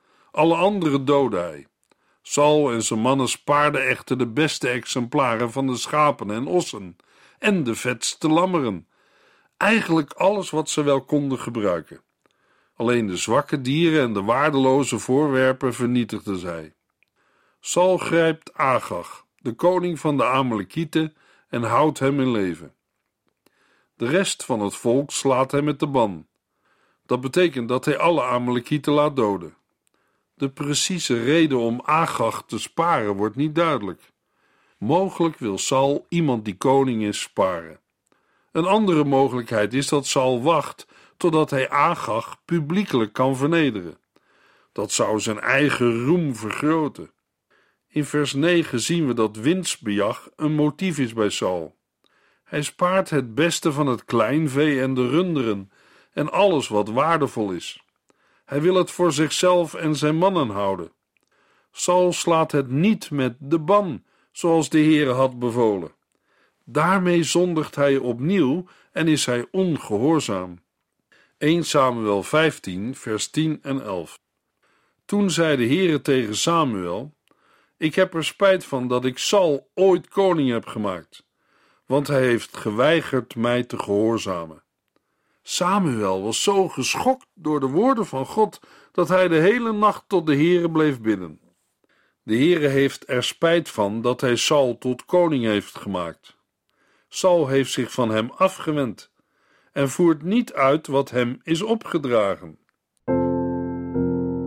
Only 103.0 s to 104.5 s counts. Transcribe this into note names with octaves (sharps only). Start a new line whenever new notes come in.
F2 C3 F3 A4 C5
F2 C3 F3 A#4